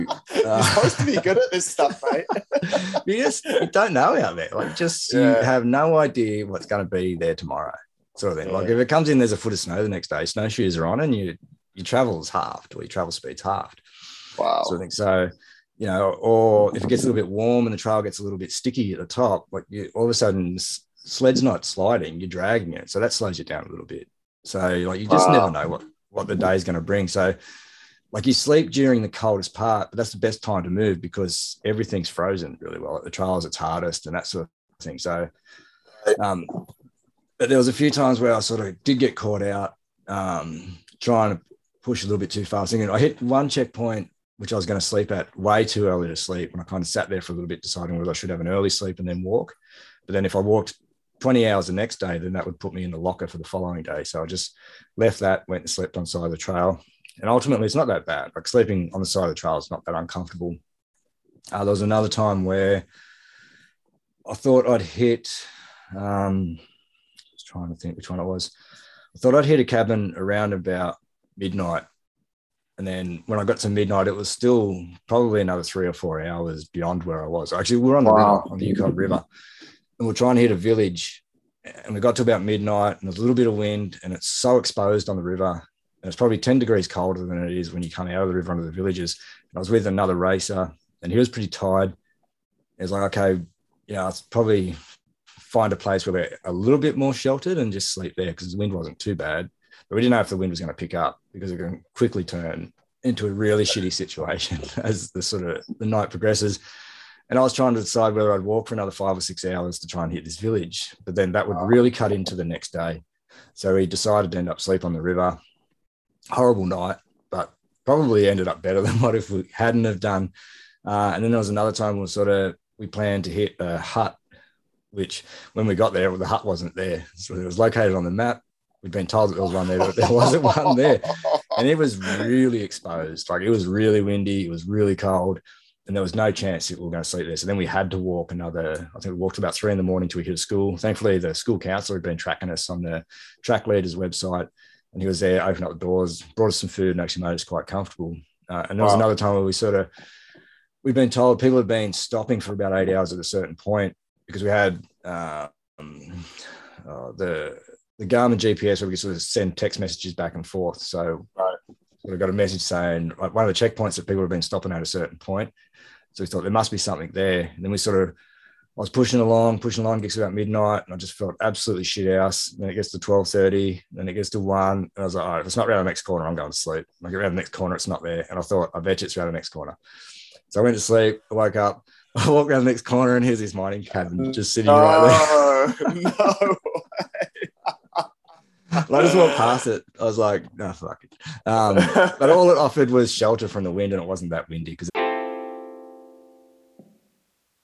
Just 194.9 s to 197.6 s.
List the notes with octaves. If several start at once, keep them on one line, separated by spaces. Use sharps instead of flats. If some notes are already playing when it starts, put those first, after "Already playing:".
C4 E4 F4 G4 A4